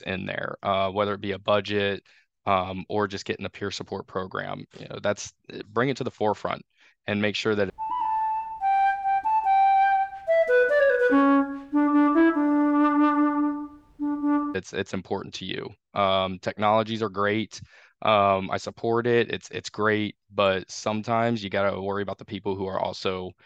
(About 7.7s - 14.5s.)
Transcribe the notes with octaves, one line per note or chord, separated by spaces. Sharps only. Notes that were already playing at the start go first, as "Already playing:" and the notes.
A5
B5
A5
G5
G5
A5
G5
E5
B4
D5
C#5
B4
B4
C#4
D4
D4
E4
D4
D4
D4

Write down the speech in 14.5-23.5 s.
it's it's important to you. Um, technologies are great um, I support it. It's it's great, but sometimes you got to worry about the people who are also